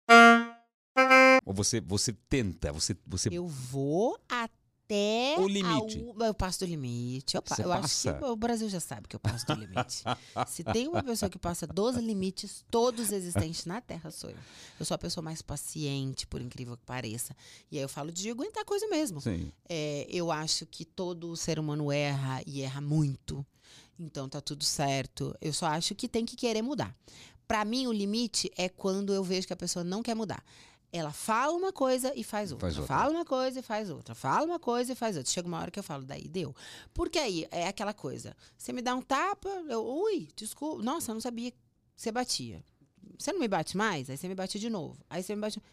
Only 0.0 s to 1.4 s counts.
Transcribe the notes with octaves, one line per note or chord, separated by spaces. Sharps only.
A#3
C4
C4